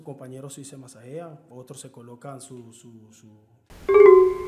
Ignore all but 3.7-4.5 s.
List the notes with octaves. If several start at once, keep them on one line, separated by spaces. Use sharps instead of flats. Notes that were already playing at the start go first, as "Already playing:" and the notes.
G4
G#4
G4
F#4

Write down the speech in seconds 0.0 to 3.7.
compañeros sí se masajean, otros se colocan su, su, su,